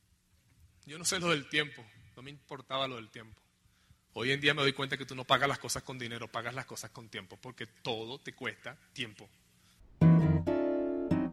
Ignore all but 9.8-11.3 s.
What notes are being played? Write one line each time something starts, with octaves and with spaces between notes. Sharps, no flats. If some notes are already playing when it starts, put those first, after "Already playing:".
E3 F#3 A#3 C4 D#4 F#4
F2 D#3 E4 A#4
C#4 D#4 F4 A4 D5 E5
F#3 C4 C#4 D#4 E4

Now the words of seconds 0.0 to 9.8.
Yo no sé lo del tiempo, no me importaba lo del tiempo. Hoy en día me doy cuenta que tú no pagas las cosas con dinero, pagas las cosas con tiempo, porque todo te cuesta tiempo.